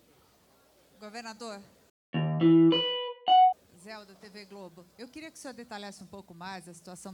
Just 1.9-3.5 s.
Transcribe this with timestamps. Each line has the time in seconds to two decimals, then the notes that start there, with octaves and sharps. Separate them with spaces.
2.14 D#2
2.41 E3
2.72 B4
3.28 F#5